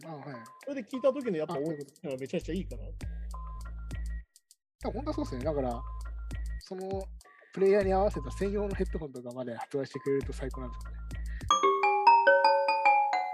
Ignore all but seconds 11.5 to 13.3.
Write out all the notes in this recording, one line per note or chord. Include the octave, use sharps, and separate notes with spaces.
D6
G4
G#5
A#5
C#5
A5
A5
G#5
F#5